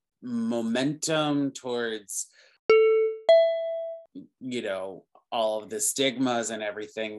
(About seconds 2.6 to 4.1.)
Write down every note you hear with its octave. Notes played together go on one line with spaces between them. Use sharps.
A4
E5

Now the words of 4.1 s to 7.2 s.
you know, all of the stigmas and everything